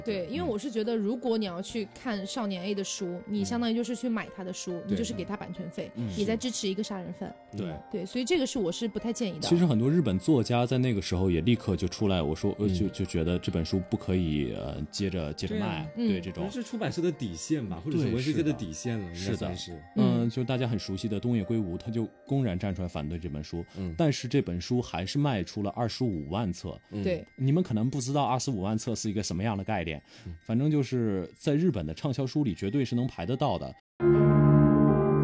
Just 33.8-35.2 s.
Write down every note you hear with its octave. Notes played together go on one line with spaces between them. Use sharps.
D2 F4
D3 G#3
D2
D3 G#3
D2
D3 G#3
D2 G4
D3 G#3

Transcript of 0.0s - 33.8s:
对，因为我是觉得，如果你要去看少年 A 的书，你相当于就是去买他的书，你就是给他版权费，嗯。你在支持一个杀人犯。对。对，所以这个是我是不太建议的。其实很多日本作家在那个时候也立刻就出来，我说就就觉得这本书不可以呃接着接着卖，嗯。对这种。是出版社的底线吧，或者是对文学界的是的底线了，是的是。嗯，就大家很熟悉的东野圭吾，他就公然站出来反对这本书。嗯但是这本书还是卖出了二十五万册。嗯对，你们可能不知道二十五万册是一个什么样的概念，嗯反正就是在日本的畅销书里绝对是能排得到的。